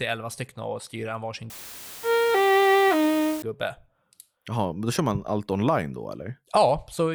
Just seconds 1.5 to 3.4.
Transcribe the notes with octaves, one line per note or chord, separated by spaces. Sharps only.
A#4
G4
D#4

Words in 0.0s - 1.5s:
till 11 stycken och styra en varsin